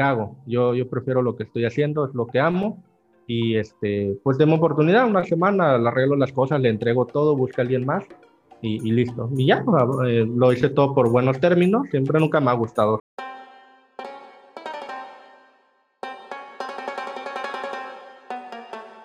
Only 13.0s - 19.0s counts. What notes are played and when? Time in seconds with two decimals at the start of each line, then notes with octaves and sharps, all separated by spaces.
13.18 C4
13.99 C4
14.05 C#4
14.57 E4
14.66 D#4
14.74 D4
14.82 C#4
14.89 C4
16.03 C4
16.31 C#4
16.60 C4
16.69 C#4
16.78 C4
16.88 C#4
16.98 C4
17.07 C#4
17.16 C4
17.26 C#4
17.36 C4
17.44 C#4
17.54 C4
17.64 C#4
17.73 C4
18.30 B3
18.52 A#3
18.73 A3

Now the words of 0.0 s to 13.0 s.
hago, yo, yo prefiero lo que estoy haciendo, es lo que amo y este, pues deme oportunidad, una semana, le arreglo las cosas, le entrego todo, busca a alguien más y, listo. Y ya, eh, lo hice todo por buenos términos, siempre nunca me ha gustado